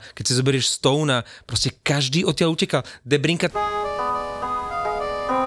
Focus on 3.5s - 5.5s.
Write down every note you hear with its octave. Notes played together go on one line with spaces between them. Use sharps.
G#3 G#4
D5
B3
D5
B3 G#4
F5
G#3
D5
B3 C4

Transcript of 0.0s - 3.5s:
keď si zoberieš Stona, proste každý odtiaľ utekal. Debrinka